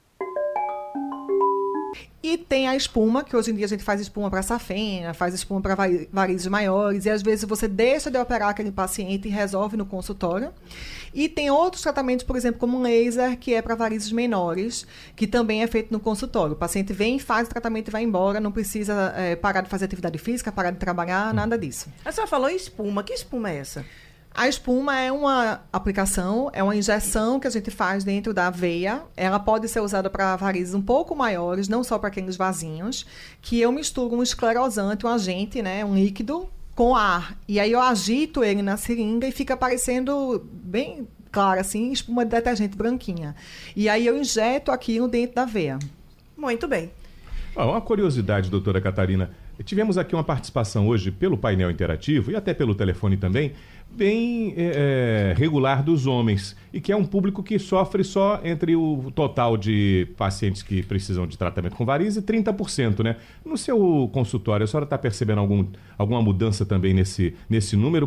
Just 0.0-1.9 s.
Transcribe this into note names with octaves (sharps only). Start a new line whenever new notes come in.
F#4
D5
G#5
D#6
C#4
C6
G4
B5
D#4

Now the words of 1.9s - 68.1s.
E tem a espuma, que hoje em dia a gente faz espuma para safena, faz espuma para varizes maiores, e às vezes você deixa de operar aquele paciente e resolve no consultório. E tem outros tratamentos, por exemplo, como laser, que é para varizes menores, que também é feito no consultório. O paciente vem, faz o tratamento e vai embora, não precisa é, parar de fazer atividade física, parar de trabalhar, nada disso. A senhora falou em espuma, que espuma é essa? A espuma é uma aplicação, é uma injeção que a gente faz dentro da veia. Ela pode ser usada para varizes um pouco maiores, não só para aqueles vasinhos, que eu misturo um esclerosante, um agente, né, um líquido com ar. E aí eu agito ele na seringa e fica parecendo bem claro assim, espuma de detergente branquinha. E aí eu injeto aquilo dentro da veia. Muito bem. Ah, uma curiosidade, doutora Catarina. Tivemos aqui uma participação hoje pelo painel interativo e até pelo telefone também bem é, regular dos homens e que é um público que sofre só entre o total de pacientes que precisam de tratamento com varize 30%, né? No seu consultório, a senhora está percebendo algum, alguma mudança também nesse, nesse número?